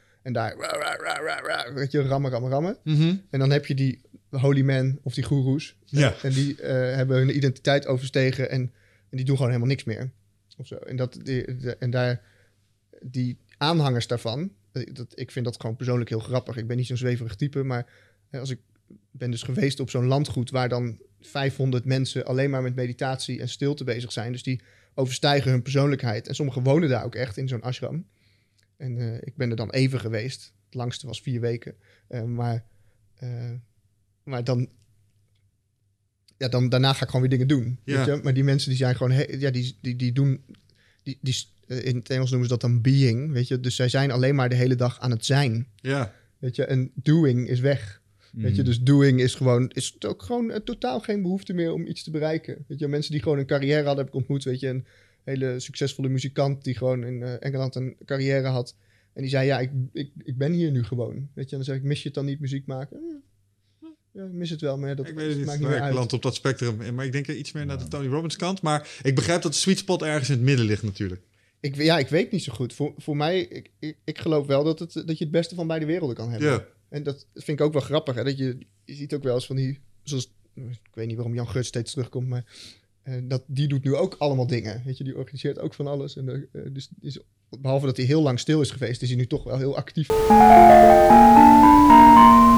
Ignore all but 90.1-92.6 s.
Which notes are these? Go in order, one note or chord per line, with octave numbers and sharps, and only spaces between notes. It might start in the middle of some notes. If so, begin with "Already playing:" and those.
Already playing: A4
A3 G#5
F#5
F5
F4
D#5
A4
G5
A#3 G#5
D4 A5
D4 B5
A#3 A#5
A#3 C6